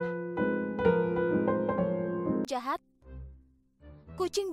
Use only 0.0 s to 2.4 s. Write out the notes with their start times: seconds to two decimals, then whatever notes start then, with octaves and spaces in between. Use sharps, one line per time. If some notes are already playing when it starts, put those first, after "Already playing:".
Already playing: F3 B4
0.37 G#3 C4 D#4 B4
0.79 B4
0.85 F3 A#4
1.16 B4
1.31 G#3 C4 D#4
1.48 C5
1.69 C5
1.78 F3 C#5
2.25 G#3 C4 D#4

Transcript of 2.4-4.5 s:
jahat, kucing